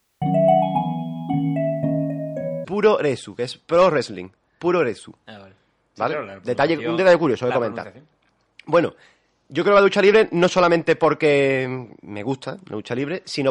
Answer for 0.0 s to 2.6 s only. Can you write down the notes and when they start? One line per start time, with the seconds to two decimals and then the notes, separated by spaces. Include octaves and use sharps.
0.22 D#3 F#3 C#4 F#5
0.34 E5
0.48 F#5
0.62 G#5
0.75 E3 B3 G#5
1.29 D#3 A#3 C#4 F#5
1.56 E5
1.83 D#3 A#3 C#4 D#5
2.10 D#5
2.36 E3 B3 C#5